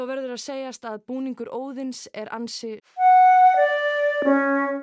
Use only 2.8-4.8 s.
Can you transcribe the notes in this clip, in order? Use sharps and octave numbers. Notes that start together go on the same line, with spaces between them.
F#5
D5
C#4